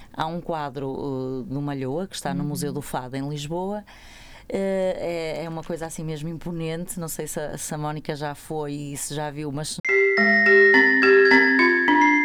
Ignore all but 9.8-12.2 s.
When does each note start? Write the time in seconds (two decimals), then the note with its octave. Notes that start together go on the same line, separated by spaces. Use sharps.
9.85 C7
9.89 G4 B6
10.17 G#3 A#6
10.46 G4 A#6
10.74 C4 A6
11.02 G4 G#6
11.25 G#6
11.31 C4 A6
11.59 F4 G#6
11.88 D4
12.01 C7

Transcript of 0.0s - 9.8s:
há um quadro uh, do Malhoa, que está no Museu do Fado em Lisboa. É, é uma coisa assim mesmo imponente. Não sei se a, se a Mónica já foi e se já viu, mas se